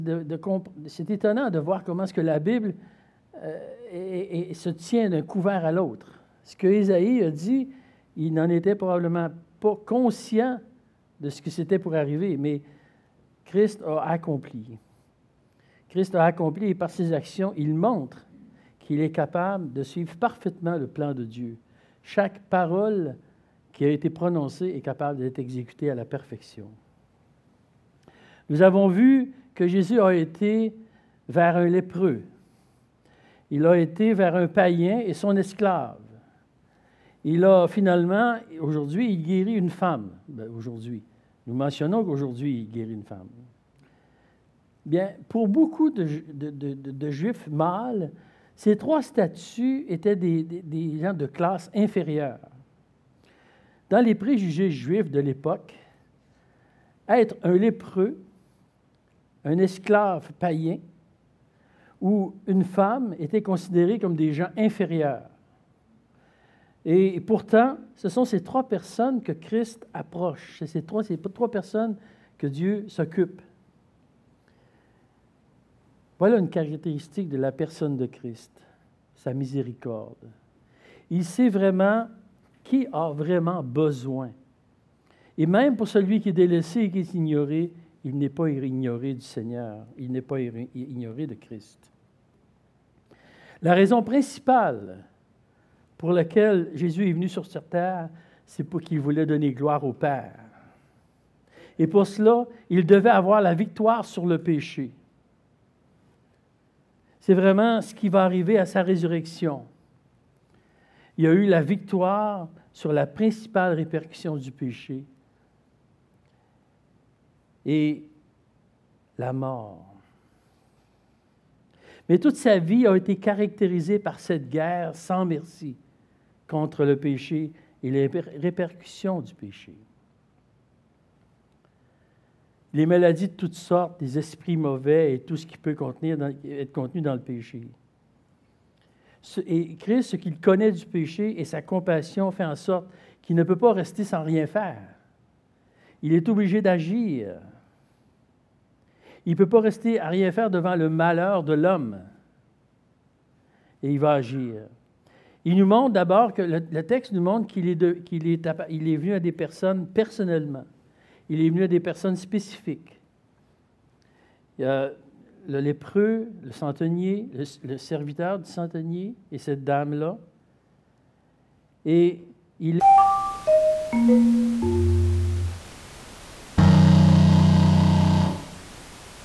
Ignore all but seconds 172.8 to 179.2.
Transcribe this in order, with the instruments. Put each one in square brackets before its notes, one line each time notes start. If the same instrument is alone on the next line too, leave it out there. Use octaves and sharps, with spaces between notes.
[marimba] G5
D6
D#5
A#3
B4
F2
[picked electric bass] F#2 D#3